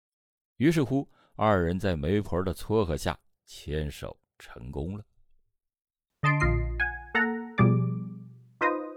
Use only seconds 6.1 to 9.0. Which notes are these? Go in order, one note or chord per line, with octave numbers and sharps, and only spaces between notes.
D3 D#5 A5 C6 D7
A#1 F4 D#5 C7
F#5 G#5
A#3 A4 F#5 A#5
B2 F3 G3 G#4 D5 D6
D#4 F4 B4 C5 D#5 D#6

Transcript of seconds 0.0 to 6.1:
于是乎，二人在媒婆的撮合下。牵手成功了，